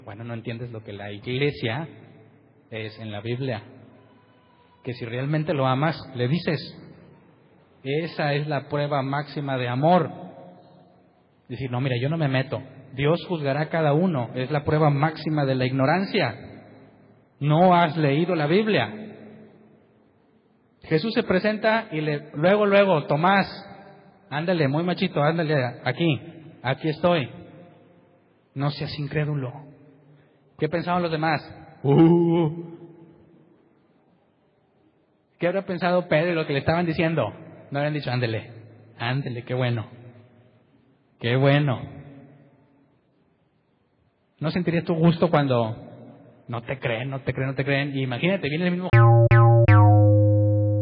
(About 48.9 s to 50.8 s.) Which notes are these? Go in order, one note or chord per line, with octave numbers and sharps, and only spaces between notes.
A#2
A#2
G#2